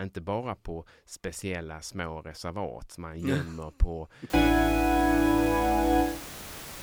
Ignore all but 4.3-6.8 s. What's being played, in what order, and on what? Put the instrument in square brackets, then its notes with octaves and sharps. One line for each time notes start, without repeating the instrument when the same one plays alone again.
[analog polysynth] A1 D4 E4 B4 F#5 G#5